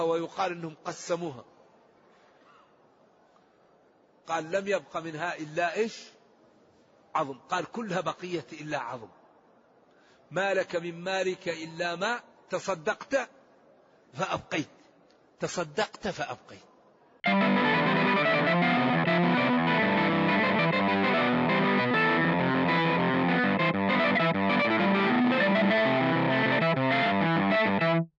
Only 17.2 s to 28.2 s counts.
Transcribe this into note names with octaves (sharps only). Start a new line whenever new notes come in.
G3 F5
B3 E5
D3 B4
A4
E2 B4
G3 C5
B4
B3
B4
D3 D5
E5
E2 D5
F3 E5
B3 F5
C3
E2
F3 E5
B3
C3 D5
E2
A3 B4
G2
E3 A4
G2
A3 B4
G2 C5
E3 D5
G2 C5
G3 B4
B3 C5
E5
B2 D5
E2
G3 C5
B3
B2 B4
E2 A4
E3
F2
C3
F2
E3 B4
F2
C3
F2
B3
G2
E3 C5
G2
B3 C5
E5
G2 D5
F5
E3 E5
G2
B3 D5
D5
A2
E4
G3 F4
A2 G4
B3
A2
C5
G3 D5
A2 E5
A3 E5
C3
E3
C3
A3
C3
D5
E3 E5
C3
A3 F5
G2
E3
G2
A3 E5
G2
E3 E5